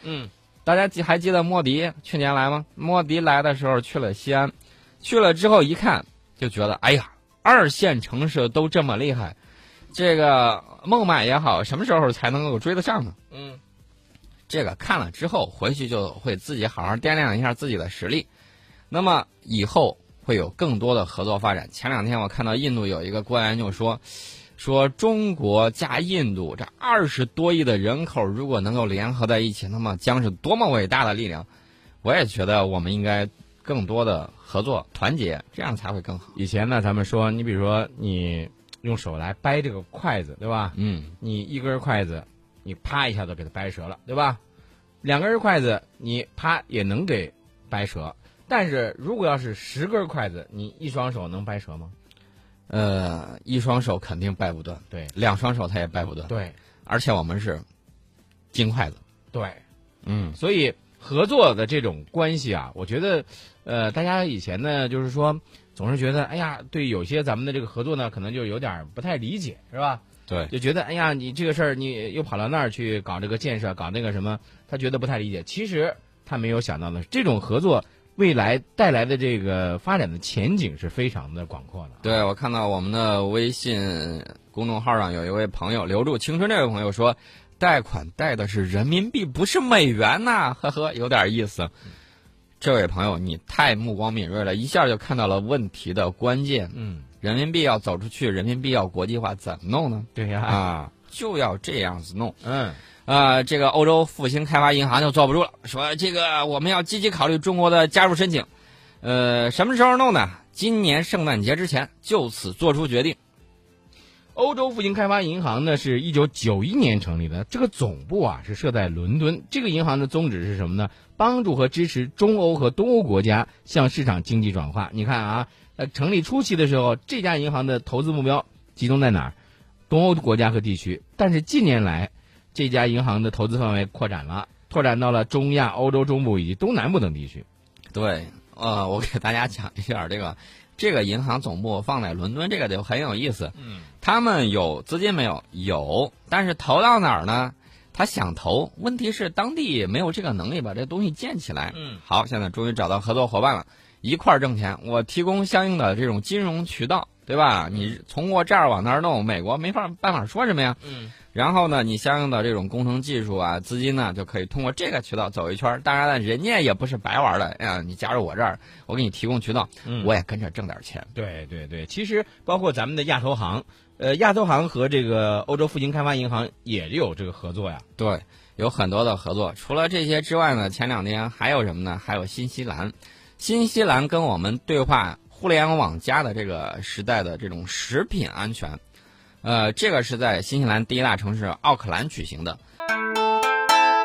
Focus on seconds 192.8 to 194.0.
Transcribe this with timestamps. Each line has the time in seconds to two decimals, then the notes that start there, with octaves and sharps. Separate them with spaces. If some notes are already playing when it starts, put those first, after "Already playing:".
Already playing: E4
192.89 A3
193.15 A4
193.43 C4
193.69 E4 A4